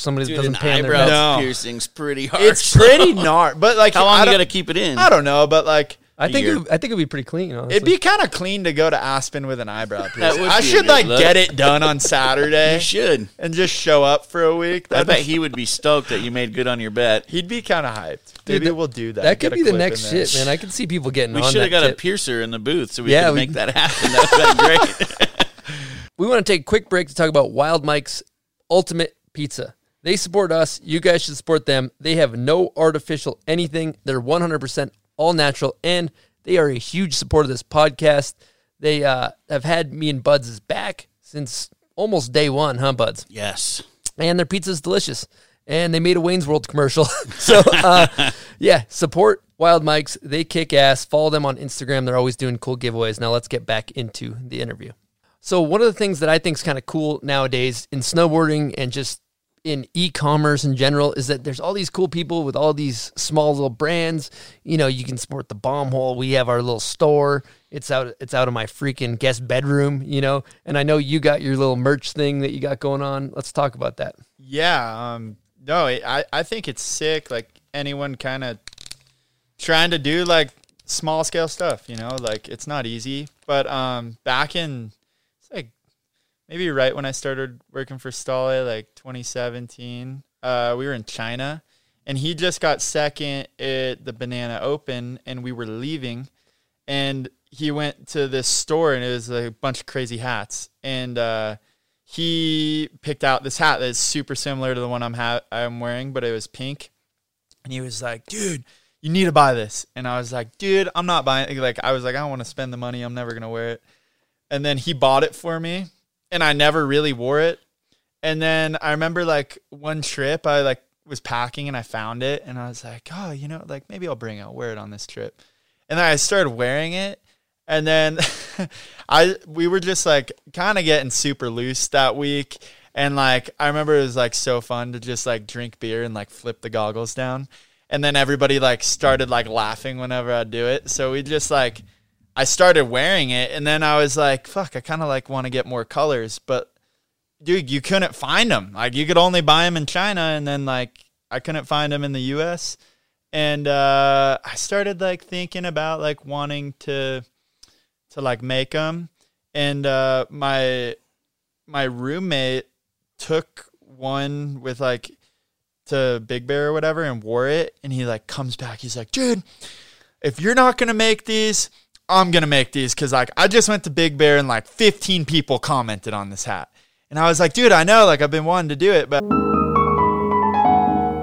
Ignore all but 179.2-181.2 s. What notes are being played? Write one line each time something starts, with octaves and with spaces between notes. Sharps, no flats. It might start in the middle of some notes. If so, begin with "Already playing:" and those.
Already playing: G#3
D#2 E6
D#2 D#6
G#3 C#6
C#6
F#2 B5
G#3
B5
G#3 A5
G#5
D#2 F#5
D#2